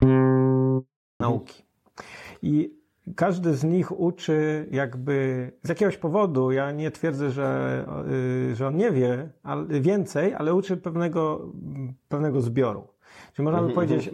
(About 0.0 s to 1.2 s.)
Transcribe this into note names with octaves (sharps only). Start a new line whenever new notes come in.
C3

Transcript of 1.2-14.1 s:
nauki. I każdy z nich uczy jakby z jakiegoś powodu, ja nie twierdzę, że, że on nie wie ale, więcej, ale uczy pewnego, pewnego zbioru. Czyli można by mhm, powiedzieć, mhm.